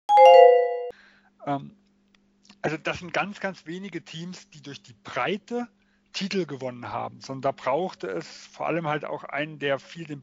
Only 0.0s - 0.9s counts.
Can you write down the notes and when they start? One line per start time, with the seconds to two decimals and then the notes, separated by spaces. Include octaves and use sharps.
0.09 G#5
0.17 C5
0.26 F5
0.34 B4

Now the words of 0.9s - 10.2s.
Ähm, also das sind ganz, ganz wenige Teams, die durch die Breite Titel gewonnen haben, sondern da brauchte es vor allem halt auch einen, der viel den